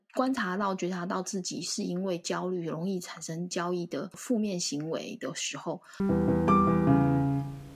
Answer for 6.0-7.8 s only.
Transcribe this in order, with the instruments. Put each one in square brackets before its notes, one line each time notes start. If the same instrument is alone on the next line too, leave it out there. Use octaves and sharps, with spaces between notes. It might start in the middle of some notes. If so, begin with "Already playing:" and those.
Already playing: [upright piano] G3
E2
E2
G3 D6
E2
C#3